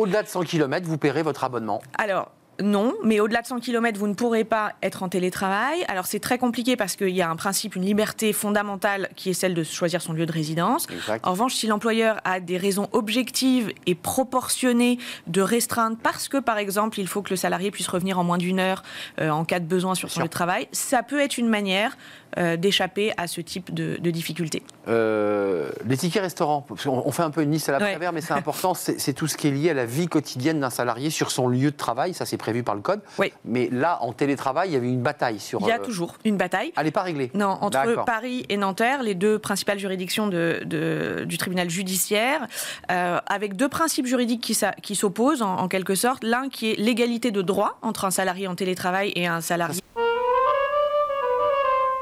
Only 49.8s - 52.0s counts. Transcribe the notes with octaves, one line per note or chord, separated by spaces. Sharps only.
A#4
B4
B4
C5
D5
C#5
D5
D5
C#5
B4
D5
C#5
C5